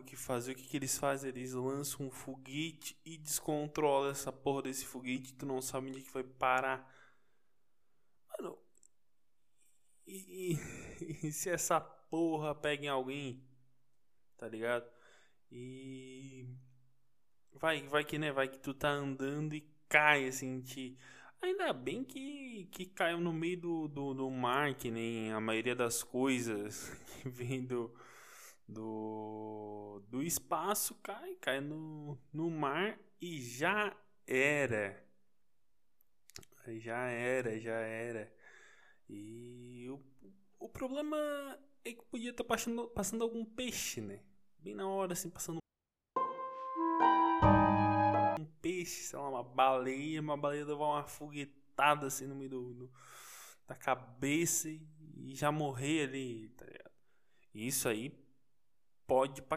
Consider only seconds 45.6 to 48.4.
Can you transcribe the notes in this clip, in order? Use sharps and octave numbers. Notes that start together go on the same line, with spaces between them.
C5
E4
G5 A#5 B5
G#2 G3 D#4 D5 G#5 A5
E5